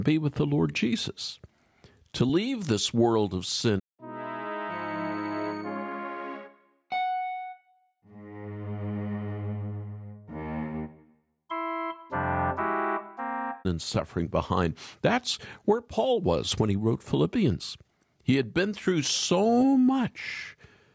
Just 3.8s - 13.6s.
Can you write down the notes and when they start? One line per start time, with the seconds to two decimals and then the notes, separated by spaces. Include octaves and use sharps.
4.01 B2 G#3 D#4 E4
4.68 G#2 F3 C#7
5.63 G#3 C#4 F4 C#5
6.92 F#5
8.07 G#2
10.29 D#2
11.50 E4 C6
12.12 F2 C3 F3 G3 D4
12.57 G#3 E4 F#4 G4
13.18 A#3 C4